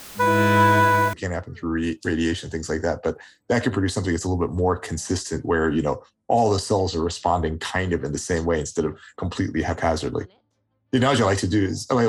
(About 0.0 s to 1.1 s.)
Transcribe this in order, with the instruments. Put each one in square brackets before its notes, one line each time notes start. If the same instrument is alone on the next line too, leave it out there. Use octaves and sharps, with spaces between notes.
[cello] G#2 E4 [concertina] B4